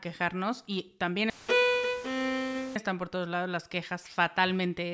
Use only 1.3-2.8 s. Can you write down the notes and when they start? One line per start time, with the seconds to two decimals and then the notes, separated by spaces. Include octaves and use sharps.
1.48 B4
2.04 C4